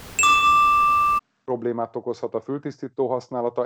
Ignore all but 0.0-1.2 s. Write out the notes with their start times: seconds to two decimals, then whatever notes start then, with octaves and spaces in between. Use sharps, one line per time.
0.19 D6 E7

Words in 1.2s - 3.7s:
problémát okozhat a fültisztító használata.